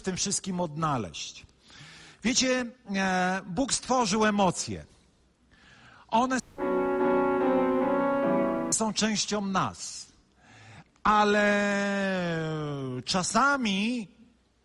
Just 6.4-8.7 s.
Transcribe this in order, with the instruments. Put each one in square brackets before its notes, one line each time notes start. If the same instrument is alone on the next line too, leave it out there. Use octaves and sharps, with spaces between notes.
[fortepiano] F#3 B3 D4 F#4 [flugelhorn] C#4
[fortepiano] F#3 B3 D4 F#4 [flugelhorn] C#4
[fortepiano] F#3 B3 D4 F#4 [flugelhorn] C4
[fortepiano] F#3 B3 D4 F#4 [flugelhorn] C#4
[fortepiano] E3 G3 B3 E4 G4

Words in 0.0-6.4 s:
tym wszystkim odnaleźć. Wiecie, e, Bóg stworzył emocje. One